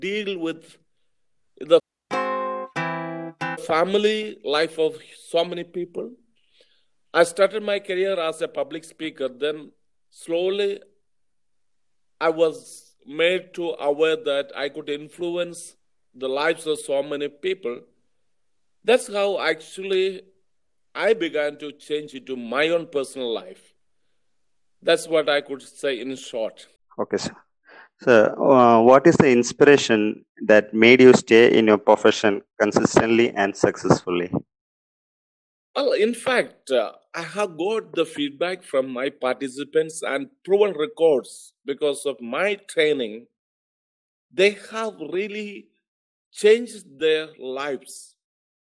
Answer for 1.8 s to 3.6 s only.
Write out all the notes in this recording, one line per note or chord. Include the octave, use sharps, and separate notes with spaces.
G#3 C4 F#4 C5
E3 C4 E4
E3 C4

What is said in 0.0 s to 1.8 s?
deal with the